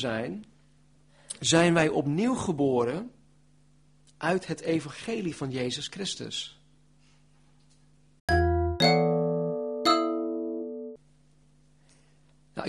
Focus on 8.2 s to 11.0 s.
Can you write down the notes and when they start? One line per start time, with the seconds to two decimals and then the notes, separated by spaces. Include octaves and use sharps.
8.29 E2 F4 F5 G#6
8.80 E3 B3 A4 C#5 D5 F5 F#5
9.85 E4 F5 D#6 E6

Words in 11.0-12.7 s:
Nou,